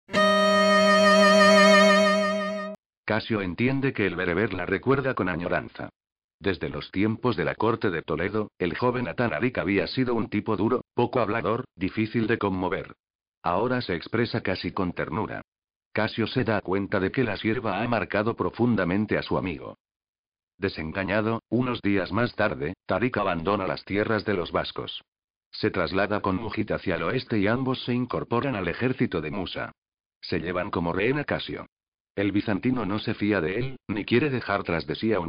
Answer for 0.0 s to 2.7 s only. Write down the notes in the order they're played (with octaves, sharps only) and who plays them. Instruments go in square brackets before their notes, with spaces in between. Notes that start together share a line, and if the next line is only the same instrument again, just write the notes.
[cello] G3 D#5